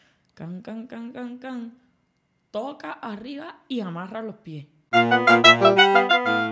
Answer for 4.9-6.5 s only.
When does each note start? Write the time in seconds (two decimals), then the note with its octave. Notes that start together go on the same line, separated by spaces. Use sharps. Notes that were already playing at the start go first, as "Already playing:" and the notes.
4.94 A#2 F5
5.10 B3 F#5
5.28 A#2 F5
5.44 A#2 E5
5.61 G3 E5
5.77 G3 F#5
5.93 B3 F5
6.10 B3 F5
6.26 A2 F5